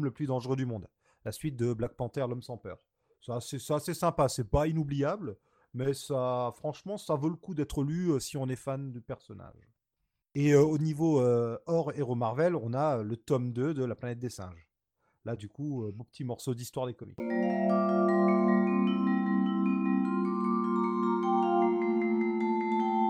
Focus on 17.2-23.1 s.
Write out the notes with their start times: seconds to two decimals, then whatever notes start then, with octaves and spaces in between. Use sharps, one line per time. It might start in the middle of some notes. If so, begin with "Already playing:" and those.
Already playing: A#3 F4 C5 D5
17.30 G3 D5
17.43 F5
17.50 G3 E5
17.69 F4 D6
17.89 F4
18.08 G3 C6
18.28 A#3
18.48 G3
18.67 C4
18.87 E4
19.07 G3
19.27 G3
19.46 E4
19.66 C4
19.85 G3
20.05 F4 C6
20.25 A#3 D6
20.40 C6
20.44 A#3 D6
20.64 F4 C6
20.76 A#5
20.84 A#3 C6
21.03 F4 A#5
21.23 A#3 G5
21.43 F4 F5
21.62 A3
21.82 A3
22.02 A3
22.21 A3
22.41 A3 A5
22.61 A3
22.72 A5
22.80 A3 G5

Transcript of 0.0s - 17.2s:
le plus dangereux du monde, la suite de Black Panther, l'homme sans peur. C'est assez, sympa, c'est pas inoubliable, mais ça, franchement, ça vaut le coup d'être lu si on est fan du personnage. Et au niveau hors Hero Marvel, on a le tome 2 de La planète des singes. Là, du coup, euh, petit morceau d'histoire des comics.